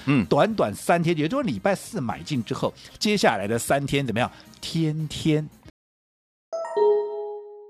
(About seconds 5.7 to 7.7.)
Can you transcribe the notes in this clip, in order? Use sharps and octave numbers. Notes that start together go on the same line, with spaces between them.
E5
A#5
G#4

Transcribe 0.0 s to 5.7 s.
嗯短短三天，也就是礼拜四买进之后，接下来的三天怎么样？天天